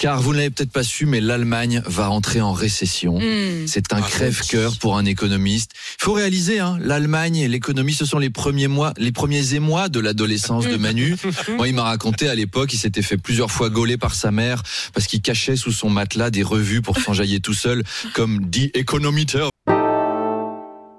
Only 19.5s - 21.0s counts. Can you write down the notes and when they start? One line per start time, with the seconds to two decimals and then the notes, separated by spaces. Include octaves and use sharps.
19.67 A2 A3 D#4 G4 A4 D#5